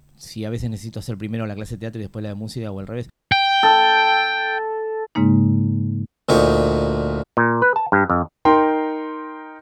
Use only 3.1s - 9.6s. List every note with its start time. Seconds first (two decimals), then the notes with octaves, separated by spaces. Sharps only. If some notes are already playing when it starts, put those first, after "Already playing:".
3.32 G5
3.63 A4
5.15 G#2 C#3 G#3 A#3 D#4
6.29 D2 A#2 D#4 C#5
7.37 A#2
7.62 B4
7.76 A5
7.92 G2
8.10 F2
8.45 D#4 A#4 G5 C6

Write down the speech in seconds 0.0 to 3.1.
si a veces necesito hacer primero la clase de teatro y después la de música o al revés.